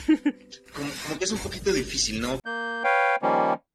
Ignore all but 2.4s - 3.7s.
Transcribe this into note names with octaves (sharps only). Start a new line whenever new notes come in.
A#3 G6
B4 C#5 F5 G5
D#3 F3 G3 A#3 C#4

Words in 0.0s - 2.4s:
como, que es un poquito difícil, ¿no?